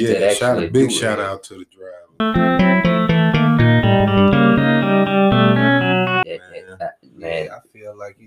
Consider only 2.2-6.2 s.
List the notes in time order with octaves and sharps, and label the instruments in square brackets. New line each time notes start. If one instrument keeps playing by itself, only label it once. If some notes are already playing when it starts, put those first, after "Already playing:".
Already playing: [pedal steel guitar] A3
[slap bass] F3 [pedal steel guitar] C4
[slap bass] F#3 [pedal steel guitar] E4
[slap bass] F3 [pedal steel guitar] A3
[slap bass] E3 [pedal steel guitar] A3
[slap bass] D#3 [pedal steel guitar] A#3
[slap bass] A#2 [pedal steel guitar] D#4
[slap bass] A2 [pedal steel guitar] G3
[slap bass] G#2
[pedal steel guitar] G3
[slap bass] G2
[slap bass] C#3 [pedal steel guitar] A#3
[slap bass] C#3 [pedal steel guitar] D#4
[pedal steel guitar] G3
G3
[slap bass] B2 [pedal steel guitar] A3
[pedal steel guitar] C#4
F#3
F#4